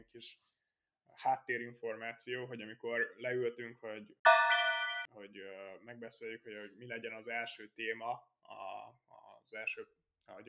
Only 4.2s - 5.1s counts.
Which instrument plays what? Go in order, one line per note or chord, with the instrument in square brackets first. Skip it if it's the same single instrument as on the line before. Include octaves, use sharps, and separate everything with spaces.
[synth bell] E5 F5 A#5 D6 F#6 A6
F#6 B6 D7 G7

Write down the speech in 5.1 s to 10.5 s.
hogy megbeszéljük, hogy, hogy mi legyen az első téma a, az első, ahogy